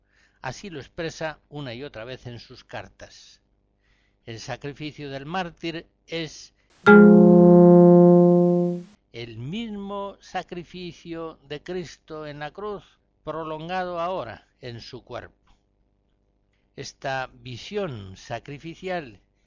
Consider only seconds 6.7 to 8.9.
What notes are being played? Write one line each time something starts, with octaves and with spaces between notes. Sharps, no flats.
F3 G#3 G#4 F6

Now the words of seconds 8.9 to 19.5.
el mismo sacrificio de Cristo en la cruz, prolongado ahora en su cuerpo. Esta visión sacrificial